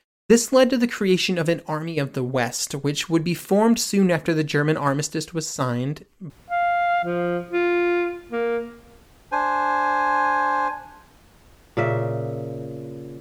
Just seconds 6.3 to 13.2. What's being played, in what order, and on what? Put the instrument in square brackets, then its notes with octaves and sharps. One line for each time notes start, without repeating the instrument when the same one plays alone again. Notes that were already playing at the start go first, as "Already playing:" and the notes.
[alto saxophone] F5
F3
F4
A#3
[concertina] D4 C5 G#5
[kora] A#2 C#3 E5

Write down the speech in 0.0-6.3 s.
This led to the creation of an Army of the West, which would be formed soon after the German armistice was signed